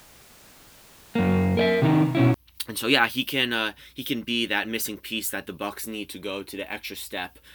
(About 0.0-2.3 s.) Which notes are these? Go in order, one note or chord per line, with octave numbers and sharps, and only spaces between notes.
F#2 A#3
A#4 D#5 E5
C3 D#3 D#4
B2 C#4 E4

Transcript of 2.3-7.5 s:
and so yeah, he can uh, he can be that missing piece that the Bucks need to go to the extra step